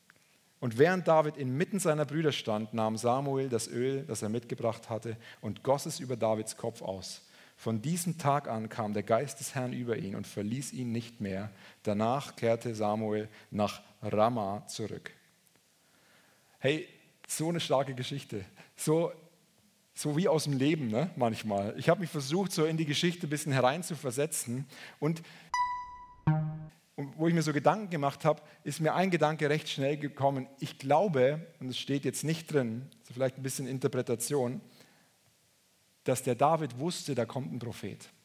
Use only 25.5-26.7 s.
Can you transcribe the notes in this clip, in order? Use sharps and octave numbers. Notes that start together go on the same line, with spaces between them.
B5
D#3